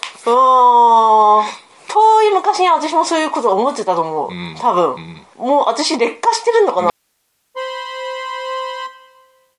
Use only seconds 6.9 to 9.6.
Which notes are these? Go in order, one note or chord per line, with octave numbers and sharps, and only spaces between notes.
C5 B5 C6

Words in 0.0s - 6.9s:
うーん遠い昔に私もそういうこと思ってたと思う、ん。多分、うん。もう私劣化してるのかな。